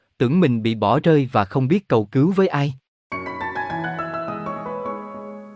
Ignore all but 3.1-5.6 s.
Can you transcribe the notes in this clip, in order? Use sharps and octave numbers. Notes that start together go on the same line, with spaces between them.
F#2 C#6 C#7
B5 B6
F#2 A5 A6
G#5 G#6
E3 G#5 G#6
F#5 F#6
E3 E5 E6
E5 E6
G#3 D#5 D#6
C#5 C#6
G#3
B4 B5
G#3 C#5 C#6
G#3